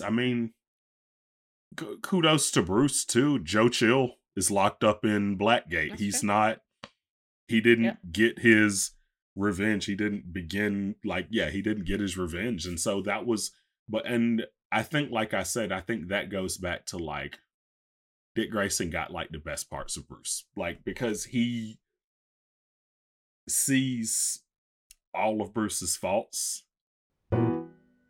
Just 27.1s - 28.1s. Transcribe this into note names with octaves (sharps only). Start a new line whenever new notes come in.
A#2 E3 B3 F#4 B4